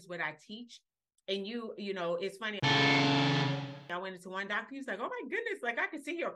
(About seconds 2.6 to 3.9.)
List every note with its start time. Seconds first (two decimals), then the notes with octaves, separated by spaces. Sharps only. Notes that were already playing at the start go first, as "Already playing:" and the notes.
2.63 C#3 A4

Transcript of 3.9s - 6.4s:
I went into one doctor, he's like, oh my goodness, like I can see your